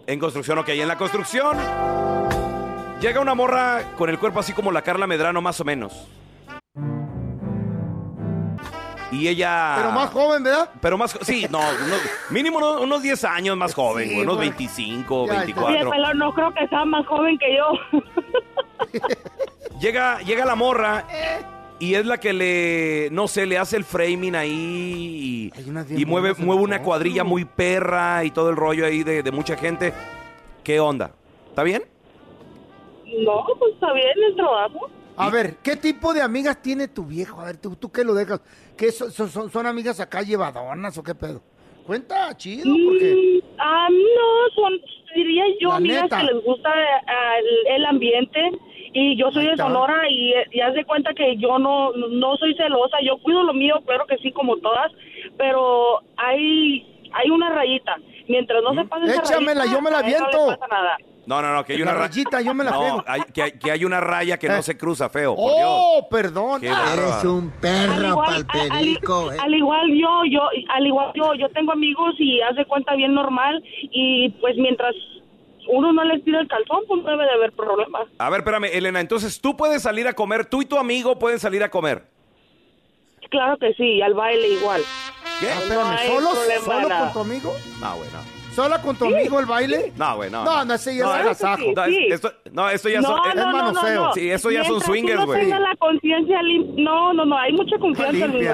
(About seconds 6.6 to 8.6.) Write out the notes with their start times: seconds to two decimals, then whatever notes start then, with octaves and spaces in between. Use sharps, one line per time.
6.76 A#2 D3
7.08 C#2 F#2 B2
7.39 C2 A2 C3 E3 G3 A3
7.75 G1
8.15 D#2 G#2 E3 G3 A3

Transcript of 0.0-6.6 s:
En construcción, ok. En la construcción llega una morra con el cuerpo así como la Carla Medrano, más o menos.